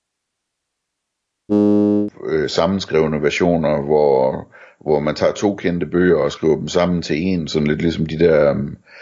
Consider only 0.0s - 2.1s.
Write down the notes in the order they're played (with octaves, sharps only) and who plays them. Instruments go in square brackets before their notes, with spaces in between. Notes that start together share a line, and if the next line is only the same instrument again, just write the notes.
[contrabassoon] G#2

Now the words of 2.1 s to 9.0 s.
øh, sammenskrevne versioner, hvor, hvor man tager to kendte bøger og skriver dem sammen til en, sådan lidt ligesom de der um,